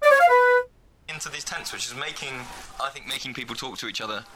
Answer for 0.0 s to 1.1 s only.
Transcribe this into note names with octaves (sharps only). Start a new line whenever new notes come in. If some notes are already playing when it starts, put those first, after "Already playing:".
D5
C#5
F5
B4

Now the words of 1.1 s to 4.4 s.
into these tents, which is making, I think, making people talk to each other